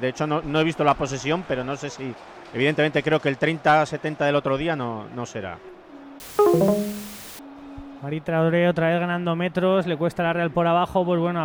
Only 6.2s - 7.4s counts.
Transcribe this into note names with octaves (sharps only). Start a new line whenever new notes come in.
G#4
F4
E3
G3
G#3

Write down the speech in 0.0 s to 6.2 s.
De hecho, no he visto la posesión, pero no sé si. Evidentemente, creo que el 30-70 del otro día no, no será.